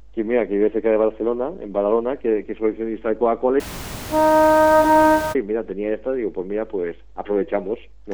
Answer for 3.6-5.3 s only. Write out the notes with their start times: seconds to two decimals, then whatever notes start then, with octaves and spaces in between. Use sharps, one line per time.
4.12 D#4
4.84 D#4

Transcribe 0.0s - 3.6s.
que mira, que vive cerca de Barcelona, en Badalona, que, que es coleccionista de Coca-Cola